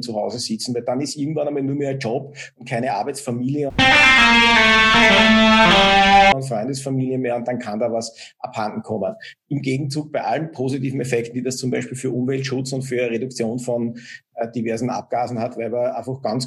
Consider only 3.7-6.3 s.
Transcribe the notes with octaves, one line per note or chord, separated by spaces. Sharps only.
C4
D4
C4
A#3
A3
A#3
A3
G3
A3
F3
G3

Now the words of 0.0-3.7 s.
Zuhause sitzen, weil dann ist irgendwann einmal nur mehr ein Job und keine Arbeitsfamilie